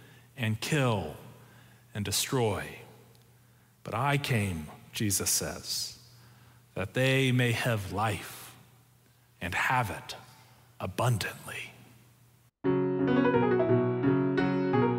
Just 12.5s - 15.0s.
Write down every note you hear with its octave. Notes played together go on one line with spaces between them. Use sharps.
C#3 F#3
C#3 F#3
B3
C#4
B4
B2 F#3 A#4
G#4
F#4
E4
B2 F#3
C#3 F#3
C#3 F#3 F#4
B2 F#3 G#4
A#4